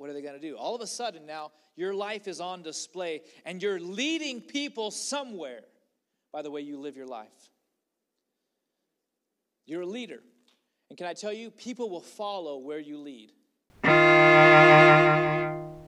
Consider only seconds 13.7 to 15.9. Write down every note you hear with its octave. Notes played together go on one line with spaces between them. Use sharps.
D#3 F4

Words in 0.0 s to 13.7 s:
What are they going to do? All of a sudden, now your life is on display and you're leading people somewhere by the way you live your life. You're a leader. And can I tell you, people will follow where you lead.